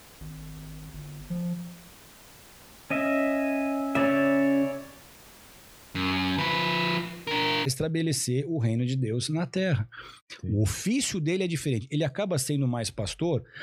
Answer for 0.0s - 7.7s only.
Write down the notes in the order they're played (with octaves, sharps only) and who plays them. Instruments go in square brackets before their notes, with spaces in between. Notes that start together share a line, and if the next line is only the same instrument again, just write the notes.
[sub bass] G#1
G1
F3
[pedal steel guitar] C#4 D#5 E5
[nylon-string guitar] C#3 [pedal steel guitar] C#5 D5 E5
[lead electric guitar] F#2
F3 B4
D4 A#4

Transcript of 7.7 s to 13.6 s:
estabelecer o reino de Deus na terra. Entendi. O ofício dele é diferente. Ele acaba sendo mais pastor?